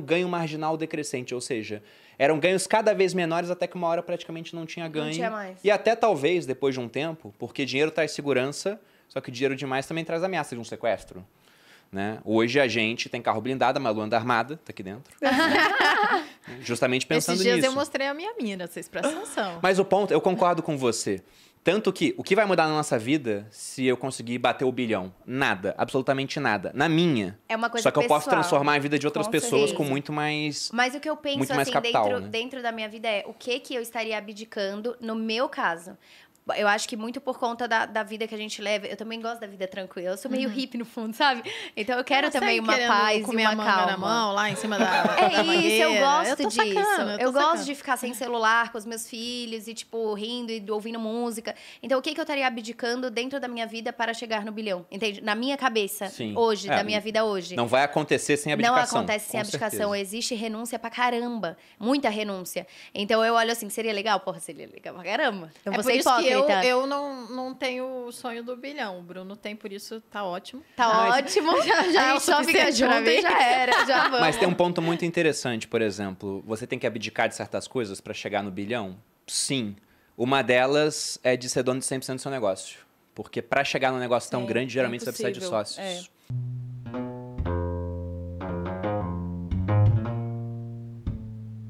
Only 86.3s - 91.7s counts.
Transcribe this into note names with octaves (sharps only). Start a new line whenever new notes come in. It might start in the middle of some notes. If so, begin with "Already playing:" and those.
Already playing: B2
A#2
B2
E2
F2
F#2
F2
F#2
G#2
F2
F#2
G#2
A#2
A2
A#2
A2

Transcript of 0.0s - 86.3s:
ganho marginal decrescente. Ou seja, eram ganhos cada vez menores até que uma hora praticamente não tinha ganho. tinha mais. E até talvez, depois de um tempo, porque dinheiro traz segurança, só que dinheiro demais também traz ameaça de um sequestro. Né? Hoje a gente tem carro blindado, a Malu anda armada, tá aqui dentro. né? Justamente pensando Esses dias nisso. eu mostrei a minha mina, vocês prestam atenção. Mas o ponto, eu concordo com você. Tanto que o que vai mudar na nossa vida se eu conseguir bater o bilhão? Nada, absolutamente nada. Na minha. É uma coisa Só que eu posso pessoal. transformar a vida de outras Com pessoas certeza. com muito mais. Mas o que eu penso, assim, capital, dentro, né? dentro da minha vida é o que que eu estaria abdicando no meu caso. Eu acho que muito por conta da, da vida que a gente leva. Eu também gosto da vida tranquila. Eu sou meio hippie no fundo, sabe? Então eu quero Uhum. Ah, também uma paz e uma calma. na mão, lá em cima da É da isso, eu gosto tô disso. sacando, eu tô gosto de ficar sem celular com os meus filhos e, tipo, rindo e ouvindo música. Então, o que, que eu estaria abdicando dentro da minha vida para chegar no bilhão? Entende? Na minha cabeça, Sim. hoje, É, da minha vida hoje. Não vai acontecer sem Não abdicação. acontece sem com abdicação. certeza. Existe renúncia pra caramba. Muita renúncia. Então eu olho assim, seria legal? Porra, seria legal pra caramba. Eu É vou por ser isso eu, eu não, não tenho o sonho do bilhão. O Bruno tem, por isso tá ótimo. Tá Mas- ótimo. Já- já é a o gente só fica junto e já era. Já vamos. Mas tem um ponto muito interessante, por exemplo, você tem que abdicar de certas coisas para chegar no bilhão? Sim. Uma delas é de ser dono de 100% do seu negócio. Porque para chegar num negócio tão Sim, grande, é geralmente você vai precisar de sócios.